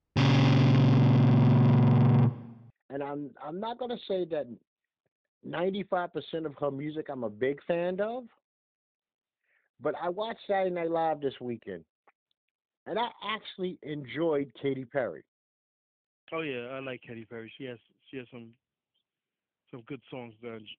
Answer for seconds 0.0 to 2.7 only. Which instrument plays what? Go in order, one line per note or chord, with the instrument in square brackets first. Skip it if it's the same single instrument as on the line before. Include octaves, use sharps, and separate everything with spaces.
[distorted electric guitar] A#2 C#3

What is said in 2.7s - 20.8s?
and I'm I'm not to say that 95% of her music I'm a big fan of, but I watched Saturday Night Live this weekend, and I actually enjoyed Katy Perry. Oh yeah, I like Katy Perry. She has she has some some good songs that